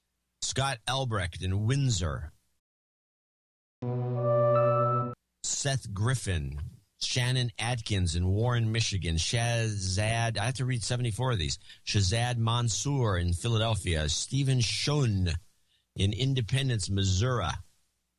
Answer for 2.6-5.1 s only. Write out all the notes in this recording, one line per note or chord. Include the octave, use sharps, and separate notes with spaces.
B2
D5
E6